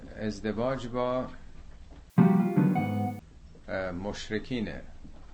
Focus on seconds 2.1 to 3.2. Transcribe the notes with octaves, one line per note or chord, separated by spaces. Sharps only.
F3 G3 A#3 B3 F#4 G4
F4
D3 D#3 F#3 B3
G#2 B3 F#5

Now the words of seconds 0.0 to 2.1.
ازدواج با